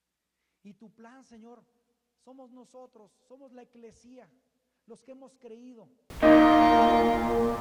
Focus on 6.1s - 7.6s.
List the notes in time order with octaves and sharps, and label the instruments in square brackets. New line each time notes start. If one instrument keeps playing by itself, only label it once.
[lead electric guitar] A#2 [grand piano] D#4 [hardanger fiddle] F4 A#4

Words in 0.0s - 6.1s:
Y tu plan, Señor, somos nosotros, somos la eclesía, los que hemos creído,